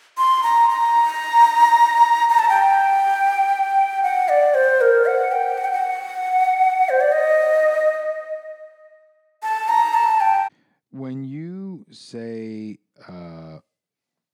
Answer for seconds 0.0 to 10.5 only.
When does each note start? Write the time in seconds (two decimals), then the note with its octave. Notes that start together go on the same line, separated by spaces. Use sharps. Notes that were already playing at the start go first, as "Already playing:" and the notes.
0.18 C6
0.43 A#5
0.70 A#5
2.29 A#5
2.39 A5
2.49 G5
4.03 F#5
4.29 D5
4.54 C5
4.81 A#4
5.06 F#5
5.32 G5
5.58 F#5
5.65 G5
5.72 F#5
6.89 C5
7.01 D5
7.12 D#5
9.43 A5
9.69 A#5
9.94 A5
10.21 G5